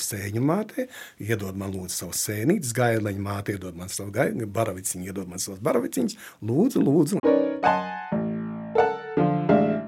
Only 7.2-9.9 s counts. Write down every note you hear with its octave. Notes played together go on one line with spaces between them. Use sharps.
C#4 D#4 A#4 B4 C#5 D5
D#5 F#5 G#5 A5 C6
A1
A4 A#4 F#5 A5
D3 F3 F4
A1 G#3 D4 E5 F5